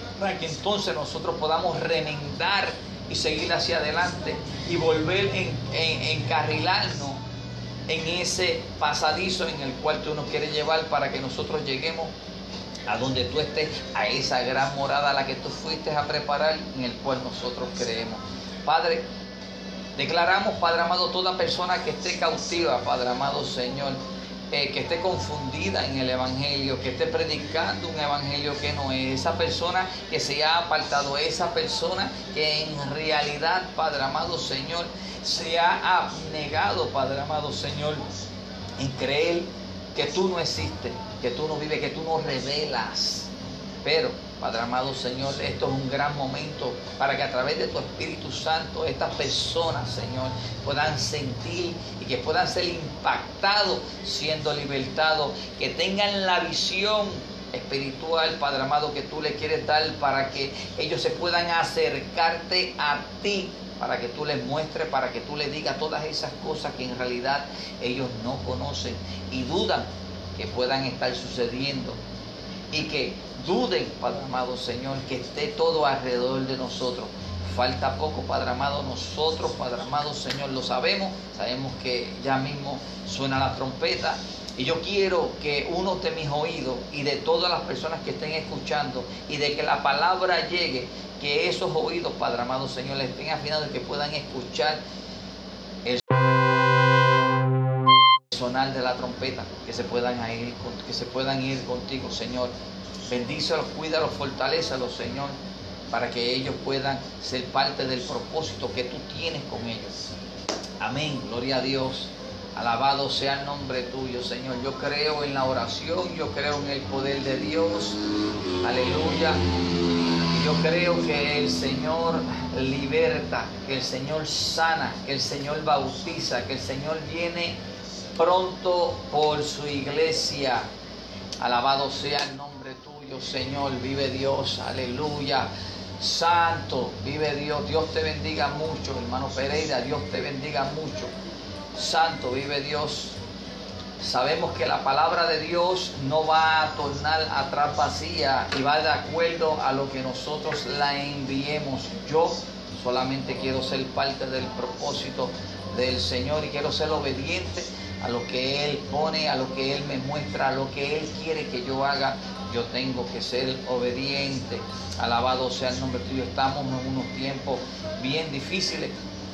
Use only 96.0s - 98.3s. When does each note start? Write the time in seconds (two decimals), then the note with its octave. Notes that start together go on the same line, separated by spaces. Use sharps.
96.10 C3 B4 C5
97.87 C6